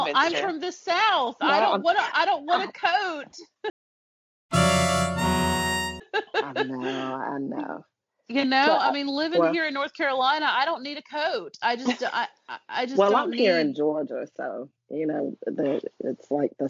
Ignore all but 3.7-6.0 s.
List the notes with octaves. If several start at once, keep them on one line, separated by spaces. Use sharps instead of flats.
F2 C#3 F3 F#3 C#5 D5 E5 F5
E2 F#3 A#5